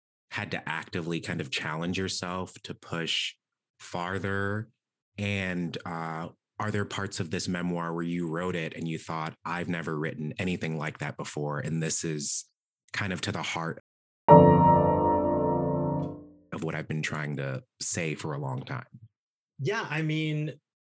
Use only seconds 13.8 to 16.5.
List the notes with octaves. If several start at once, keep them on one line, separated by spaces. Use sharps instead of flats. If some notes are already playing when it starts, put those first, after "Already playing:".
G1 F2 A4 D5 A#5